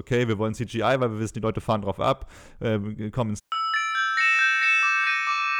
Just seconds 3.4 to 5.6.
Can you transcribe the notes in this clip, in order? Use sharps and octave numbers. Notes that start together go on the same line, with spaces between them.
E6
A6 D7
G6
A#6 C#7 E7
G6
A#6 C#7 E7
D6
G6 A#6 D#7
D6